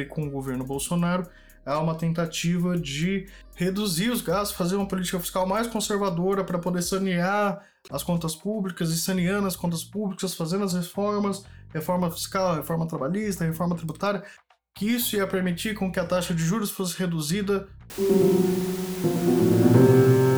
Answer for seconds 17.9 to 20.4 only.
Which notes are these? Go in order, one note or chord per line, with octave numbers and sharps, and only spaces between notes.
G3
F#3
F3
F#3
F3
F3
B2
A2
A#2
B2
C3